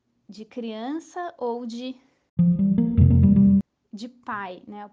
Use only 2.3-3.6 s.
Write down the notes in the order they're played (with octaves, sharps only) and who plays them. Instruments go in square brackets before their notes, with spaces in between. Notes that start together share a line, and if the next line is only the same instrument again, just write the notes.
[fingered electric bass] F3
G3
A#3
F2 C3 G#3
A#3
G3
G3